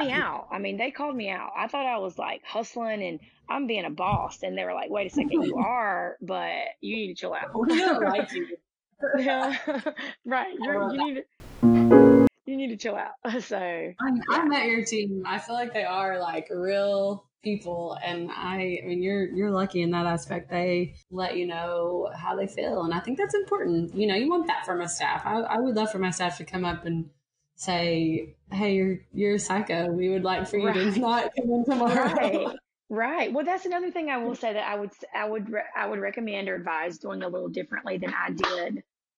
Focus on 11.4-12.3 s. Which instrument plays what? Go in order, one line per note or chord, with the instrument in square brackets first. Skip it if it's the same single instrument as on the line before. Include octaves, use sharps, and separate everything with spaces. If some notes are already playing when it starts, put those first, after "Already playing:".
[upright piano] A#2
A#3 C#4 G#4 B4